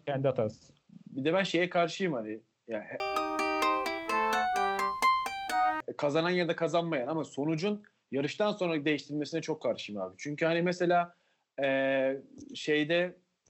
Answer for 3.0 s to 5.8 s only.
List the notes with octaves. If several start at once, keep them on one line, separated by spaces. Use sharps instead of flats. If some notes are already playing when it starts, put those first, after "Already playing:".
Already playing: G4 D#5
D#4 D#6
G4
C5
E4
A3 A4 C5
F#5
G3 G4 G5
C6
C6
G5
D#4 F#5